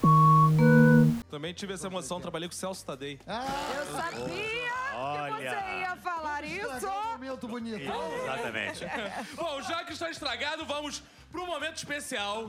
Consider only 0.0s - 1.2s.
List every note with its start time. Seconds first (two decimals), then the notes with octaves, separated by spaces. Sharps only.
0.04 D#3 C#6
0.59 A#3 B4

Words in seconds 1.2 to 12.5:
Também tive essa emoção, trabalhei com o Celso Tadei. Ah, Eu sabia Olha. que você ia falar isso. estragou um momento bonito. Exatamente. Bom, já que está estragado, vamos para um momento especial.